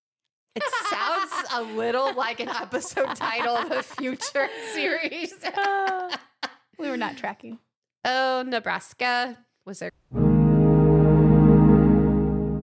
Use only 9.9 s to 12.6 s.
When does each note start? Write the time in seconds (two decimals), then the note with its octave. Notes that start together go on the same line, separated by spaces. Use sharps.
10.12 C2 D#3 G#3 A#3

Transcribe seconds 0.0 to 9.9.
It sounds a little like an episode title of a future series. We were not tracking. oh, Nebraska. Was there